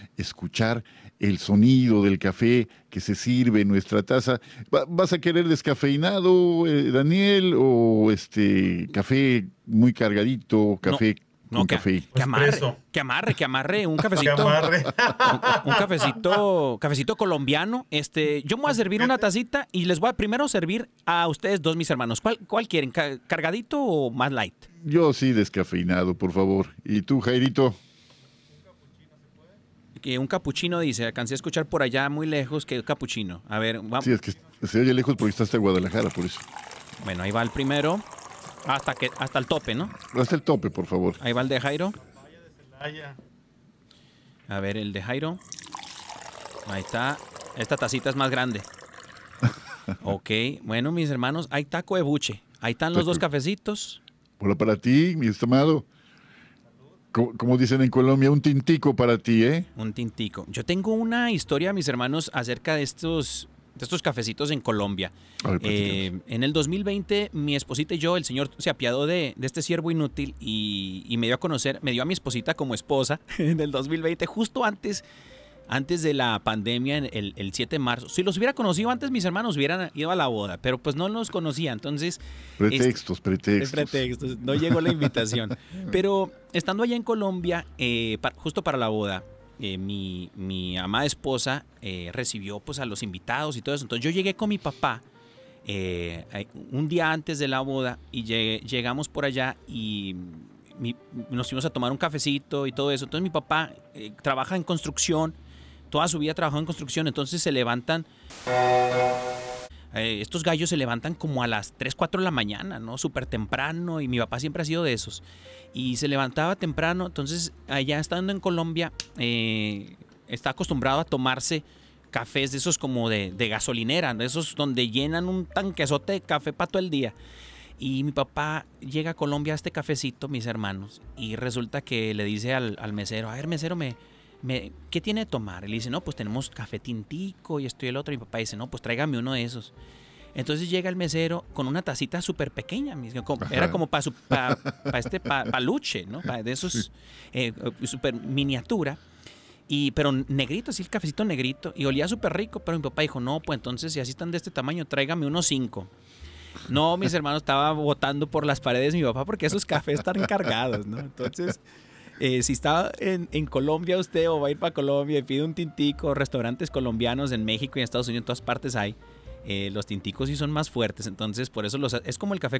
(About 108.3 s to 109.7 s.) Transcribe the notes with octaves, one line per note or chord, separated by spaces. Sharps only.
B2
B2